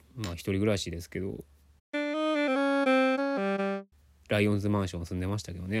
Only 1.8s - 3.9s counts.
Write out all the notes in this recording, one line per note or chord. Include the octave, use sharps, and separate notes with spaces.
D4
D#4
D4
C4
C#4
C4
C#4
G3
G3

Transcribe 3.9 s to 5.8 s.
ライオンズマンション住んでましたけどね。